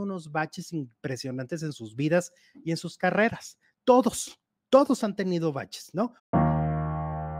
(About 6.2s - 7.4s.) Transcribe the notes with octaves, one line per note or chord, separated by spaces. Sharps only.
D#2 D#3 A#3